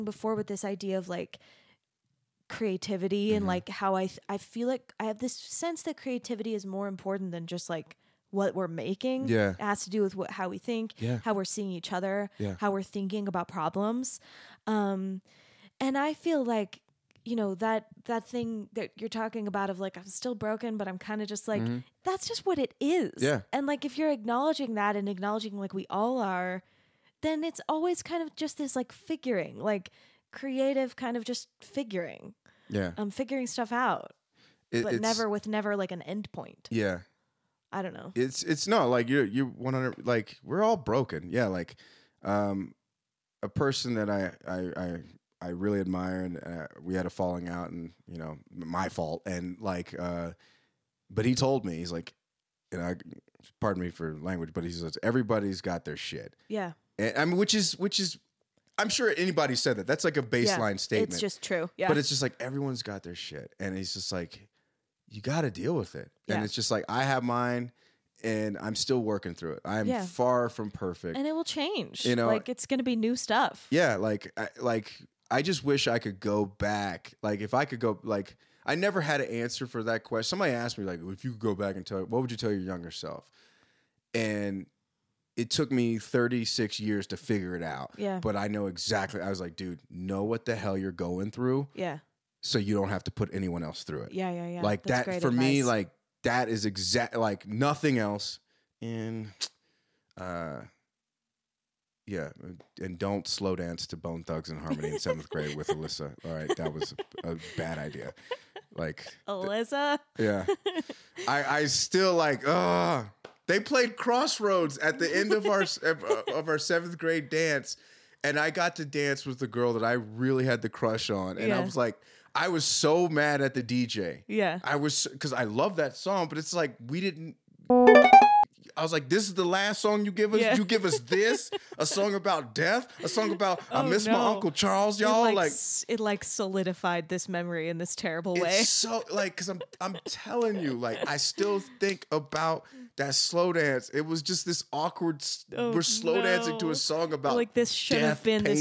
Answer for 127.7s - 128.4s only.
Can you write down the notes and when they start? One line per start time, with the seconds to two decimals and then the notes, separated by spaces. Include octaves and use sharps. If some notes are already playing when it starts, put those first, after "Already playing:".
Already playing: B3
127.87 A4
127.95 D5
128.04 F#5
128.13 G5
128.22 G#5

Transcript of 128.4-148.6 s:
I was like, "This is the last song you give us. Yeah. You give us this, a song about death, a song about I Oh, miss my uncle Charles, It y'all." like, Like, s- it like solidified this memory in this terrible way. so like because I'm I'm telling you, like I still think about that slow dance. It was just this awkward. Oh, we're slow dancing to a song about like this should death, have been this